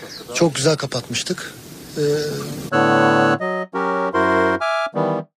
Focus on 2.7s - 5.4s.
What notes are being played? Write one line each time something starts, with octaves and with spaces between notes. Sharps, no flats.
A2 D3 B3 C#5 E6 F#6
F#3 D#5
F#3 C#4 F#4 G4 A#4
F#2 E4 F#4 A#4 C5 C6
E5 G#5 D6 F6
D#3 E3 G3 B3